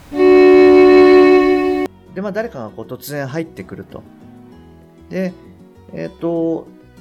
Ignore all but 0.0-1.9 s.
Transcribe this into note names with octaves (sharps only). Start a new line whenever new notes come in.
D4 F#4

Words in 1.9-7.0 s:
で、まあ、誰かがこう突然入ってくると。で、えっ、ー、と、